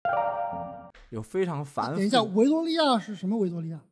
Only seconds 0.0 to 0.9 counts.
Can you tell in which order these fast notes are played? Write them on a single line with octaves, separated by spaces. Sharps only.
F5 G5 D5 A#5